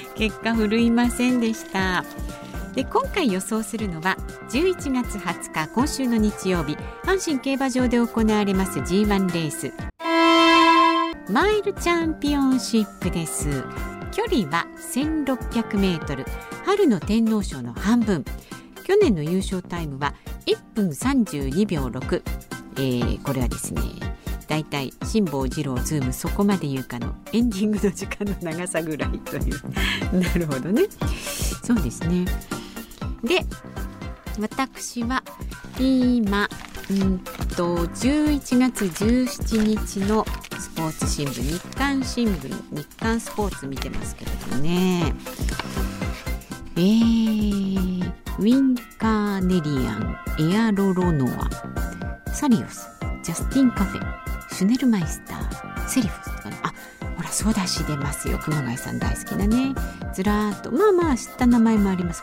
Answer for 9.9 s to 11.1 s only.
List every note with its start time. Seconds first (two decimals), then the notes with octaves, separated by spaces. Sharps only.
10.05 E4 C6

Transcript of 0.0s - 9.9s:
結果振るいませんでした。で今回予想するのは 11月20日今週の日曜日阪神競馬場で行われます G1 レース